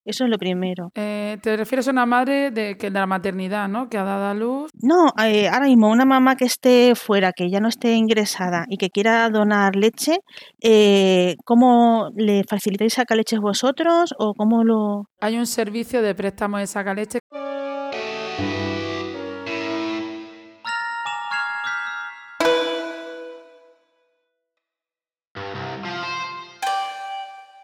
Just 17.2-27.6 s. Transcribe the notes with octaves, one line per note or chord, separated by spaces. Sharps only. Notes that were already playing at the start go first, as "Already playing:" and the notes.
C#4 D5
A3 F#4 G4 D#5
G2 E3
C#4 A#4
A2 E4
A#5 E6 F6 A6 A#6 F7
G#5 D6 E7 F7
C#6 F6 G#6 C7 E7 F7
D6 E6 F6 G6 B6
E6
E4 B4
G2
C2
F3
C5
D5 G5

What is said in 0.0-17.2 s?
Eso es lo primero. Eh, ¿Te refieres a una madre de, que, de la maternidad, ¿no? Que ha dado a luz. No, eh, ahora mismo una mamá que esté fuera, que ya no esté ingresada y que quiera donar leche, ¿cómo le facilitáis sacaleches vosotros o cómo lo hay un servicio de préstamo de sacaleches